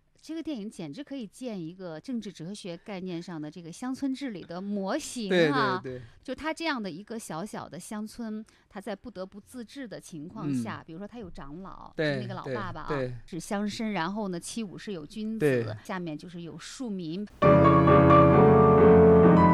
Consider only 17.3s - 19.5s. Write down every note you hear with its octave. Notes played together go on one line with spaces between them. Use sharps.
F2 C#3 E3 D5 D6
C#5 C#6
F2 C#3 E3 D5 D6
D5 D6
F2 C#3 F#3 A3
F2 C#3 F#3 A3
F2 C3 D#3 G#3
B5